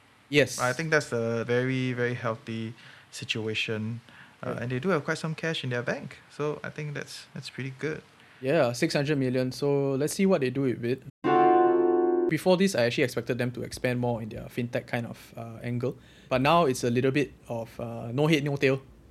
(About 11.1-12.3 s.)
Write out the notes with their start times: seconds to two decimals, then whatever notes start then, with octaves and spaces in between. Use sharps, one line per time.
11.24 C4 D#4 F4 F#4 A4 F#5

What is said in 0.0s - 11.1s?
Yes. I think that's a very, very healthy situation. Uh, and they do have quite some cash in their bank. So I think that's that's pretty good. Yeah, 600 million. So let's see what they do with it.